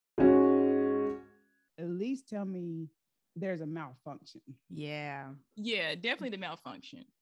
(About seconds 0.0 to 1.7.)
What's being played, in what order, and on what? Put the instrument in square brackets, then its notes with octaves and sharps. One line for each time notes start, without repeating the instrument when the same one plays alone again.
[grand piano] G#2 G#3 C#4 F#4